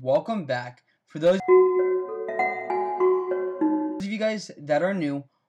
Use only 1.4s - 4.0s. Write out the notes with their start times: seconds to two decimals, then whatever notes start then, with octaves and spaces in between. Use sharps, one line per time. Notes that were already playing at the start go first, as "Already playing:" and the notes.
Already playing: F#5
1.48 F#4
1.79 C#5
2.09 A4
2.28 E5
2.39 C#5 F#5
2.70 F#4 G#5
3.00 F#4 C#6
3.31 C#5
3.61 D#4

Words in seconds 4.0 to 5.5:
of you guys that are new,